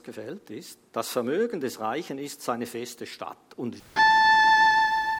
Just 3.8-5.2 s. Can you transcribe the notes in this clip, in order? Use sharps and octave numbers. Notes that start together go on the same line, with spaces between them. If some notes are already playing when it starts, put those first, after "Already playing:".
A5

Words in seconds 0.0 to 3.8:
gefällt, ist, das Vermögen des Reichen ist seine feste Stadt und